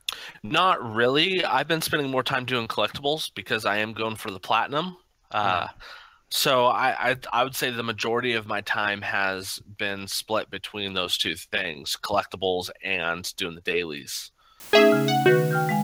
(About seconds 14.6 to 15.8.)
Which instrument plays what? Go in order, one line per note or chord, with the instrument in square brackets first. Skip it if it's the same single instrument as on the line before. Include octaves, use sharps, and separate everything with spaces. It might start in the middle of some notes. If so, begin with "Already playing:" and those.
[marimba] A3 C#4 D#4 [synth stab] G#4 E5
[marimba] C#3
[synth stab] F#5
[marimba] D#3 B4 [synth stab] F#4
[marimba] G5 F6 G6
G#3 F5 G#5